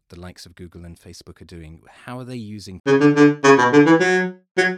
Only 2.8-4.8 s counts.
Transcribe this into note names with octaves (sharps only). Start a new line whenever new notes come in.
C#3
D3
D3
C#3
B2
D3
E3
F#3
F#3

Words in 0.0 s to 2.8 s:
the likes of Google and Facebook are doing? How are they using